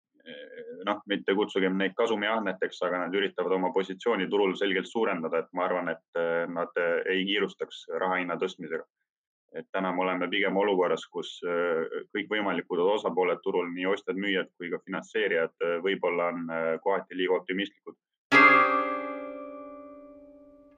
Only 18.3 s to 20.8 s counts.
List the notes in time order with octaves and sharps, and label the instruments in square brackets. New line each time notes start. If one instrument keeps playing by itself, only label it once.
[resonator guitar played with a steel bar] C#4 D4 G4 G#4 C5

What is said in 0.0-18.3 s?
noh, mitte kutsugem neid kasumiahneteks, aga nad üritavad oma positsiooni turul selgelt suurendada, et ma arvan, et nad ei kiirustaks raha hinna tõstmisega. Et täna me oleme pigem olukorras, kus kõikvõimalikud osapooled turul, nii ostjad-müüjad kui ka finantseerijad võib-olla on kohati liiga optimistlikud